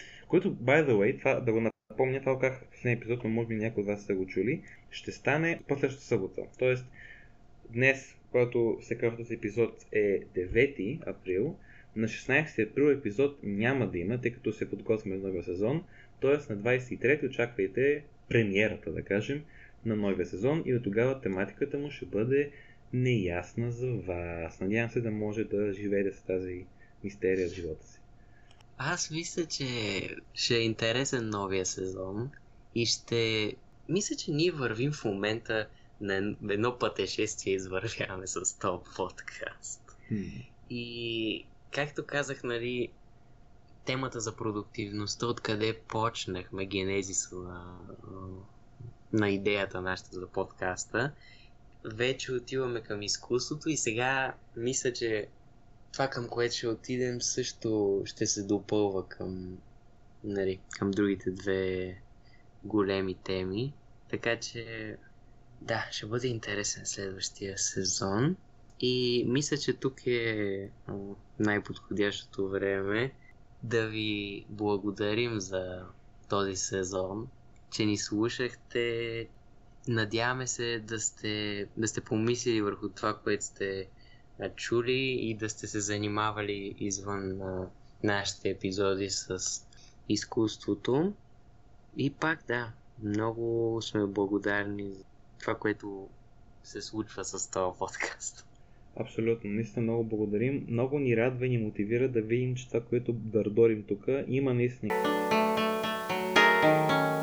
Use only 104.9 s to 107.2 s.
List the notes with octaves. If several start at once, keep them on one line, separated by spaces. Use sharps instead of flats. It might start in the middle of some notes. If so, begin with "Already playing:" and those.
Already playing: F#3 A3 A4 B4
D4
A3
A3
A3
F#3
A3 G#4 A#4
D#3
C#4